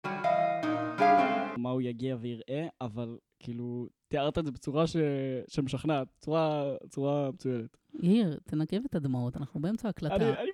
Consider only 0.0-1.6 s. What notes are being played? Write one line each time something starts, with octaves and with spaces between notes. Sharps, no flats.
F#3 G3 F#4
E3 D#5 F5
A#2 D#4
G3 D4 G4 G#4 E5 F5
G#3 A3 C4 C#4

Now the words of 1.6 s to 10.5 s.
מה הוא יגיע ויראה, אבל כאילו, תיארת את זה בצורה ש... שמשכנעת, צורה, צורה מצוינת. יאיר, תנקב את הדמעות, אנחנו באמצע ההקלטה. אני, אני